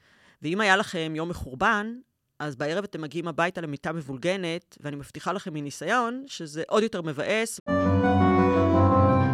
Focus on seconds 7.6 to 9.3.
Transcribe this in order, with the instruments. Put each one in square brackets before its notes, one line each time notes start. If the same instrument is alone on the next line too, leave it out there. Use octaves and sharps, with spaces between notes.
[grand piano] F#2 [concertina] D5
[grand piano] G2 [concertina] B4
[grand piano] G2 [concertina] F#5
[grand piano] F#2 [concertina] F#4
[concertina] B4
E4
[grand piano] G2 [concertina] C4
[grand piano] B2 [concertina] C4
[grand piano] C3 [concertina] G5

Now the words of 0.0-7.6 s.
ואם היה לכם יום מחורבן, אז בערב אתם מגיעים הביתה למיטה מבולגנת, ואני מבטיחה לכם מניסיון שזה עוד יותר מבאס